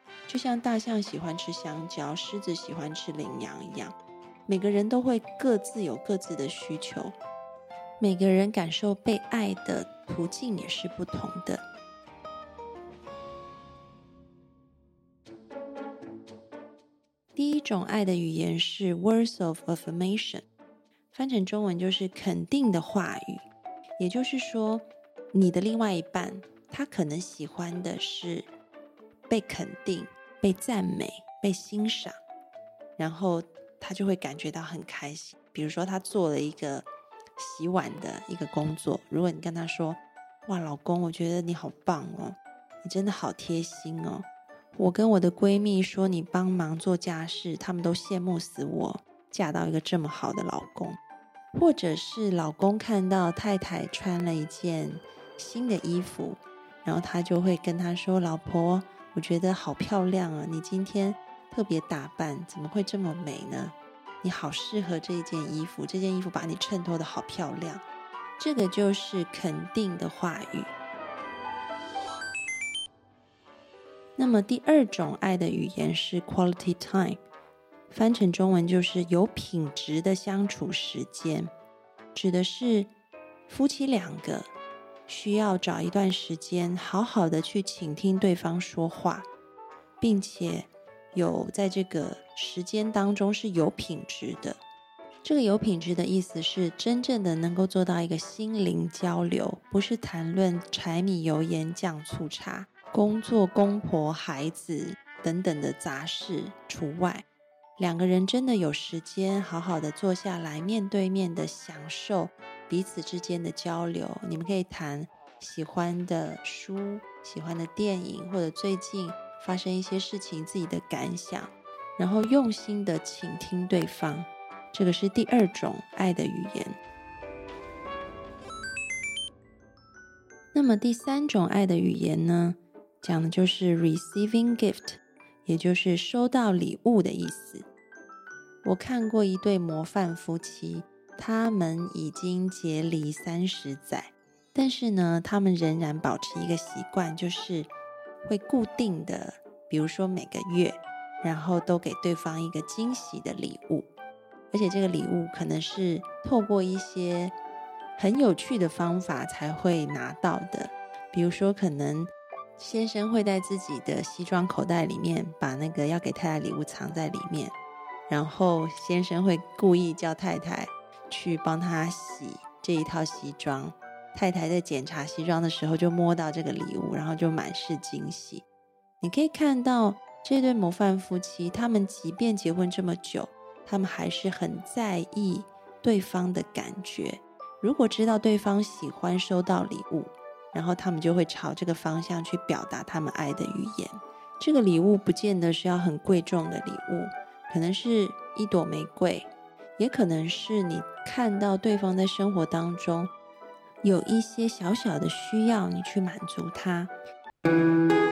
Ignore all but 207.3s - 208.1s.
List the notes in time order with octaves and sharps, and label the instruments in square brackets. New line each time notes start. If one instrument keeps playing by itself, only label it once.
[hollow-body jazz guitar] E3
G#4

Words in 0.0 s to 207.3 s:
就像大象喜欢吃香蕉，狮子喜欢吃羚羊一样，每个人都会各自有各自的需求，每个人感受被爱的途径也是不同的。第一种爱的语言是 words of affirmation，翻成中文就是肯定的话语。也就是说，你的另外一半他可能喜欢的是被肯定、被赞美、被欣赏，然后他就会感觉到很开心。比如说，他做了一个洗碗的一个工作，如果你跟他说：“哇，老公，我觉得你好棒哦，你真的好贴心哦。”我跟我的闺蜜说你帮忙做家事，他们都羡慕死我嫁到一个这么好的老公，或者是老公看到太太穿了一件新的衣服，然后他就会跟她说：“老婆，我觉得好漂亮啊，你今天特别打扮，怎么会这么美呢？你好适合这件衣服，这件衣服把你衬托的好漂亮。”这个就是肯定的话语。那么第二种爱的语言是 quality time，翻成中文就是有品质的相处时间，指的是夫妻两个需要找一段时间，好好的去倾听对方说话，并且有在这个时间当中是有品质的。这个有品质的意思是真正的能够做到一个心灵交流，不是谈论柴米油盐酱醋茶。工作、公婆、孩子等等的杂事除外，两个人真的有时间好好的坐下来，面对面的享受彼此之间的交流。你们可以谈喜欢的书、喜欢的电影，或者最近发生一些事情自己的感想，然后用心的倾听对方。这个是第二种爱的语言。那么第三种爱的语言呢？讲的就是 receiving gift，也就是收到礼物的意思。我看过一对模范夫妻，他们已经结离三十载，但是呢，他们仍然保持一个习惯，就是会固定的，比如说每个月，然后都给对方一个惊喜的礼物，而且这个礼物可能是透过一些很有趣的方法才会拿到的，比如说可能。先生会在自己的西装口袋里面把那个要给太太礼物藏在里面，然后先生会故意叫太太去帮他洗这一套西装。太太在检查西装的时候就摸到这个礼物，然后就满是惊喜。你可以看到这对模范夫妻，他们即便结婚这么久，他们还是很在意对方的感觉。如果知道对方喜欢收到礼物，然后他们就会朝这个方向去表达他们爱的语言。这个礼物不见得是要很贵重的礼物，可能是一朵玫瑰，也可能是你看到对方在生活当中有一些小小的需要，你去满足他。